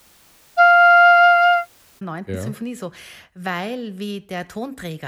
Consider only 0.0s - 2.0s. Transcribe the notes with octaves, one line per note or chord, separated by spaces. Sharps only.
F5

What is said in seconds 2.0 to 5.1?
neunten ja. Symphonie so. Weil wie der Tonträger,